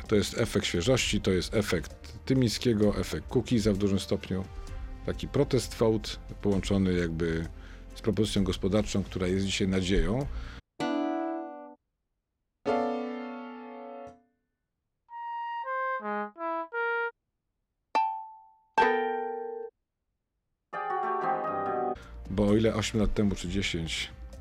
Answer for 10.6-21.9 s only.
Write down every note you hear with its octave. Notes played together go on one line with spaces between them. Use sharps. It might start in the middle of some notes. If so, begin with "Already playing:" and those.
B3 D4 E4
B3 C#4 A4 D5 F5
A#5
C5
G#3
E4
A#4
G5 A5
B3 A4 A#4 G5 A5
G#4 D5 F5 G5
F#4
A3 G4
D#3 E3 G#3 C4
G2 D#5
B2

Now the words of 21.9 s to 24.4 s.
bo o ile 8 lat temu czy 10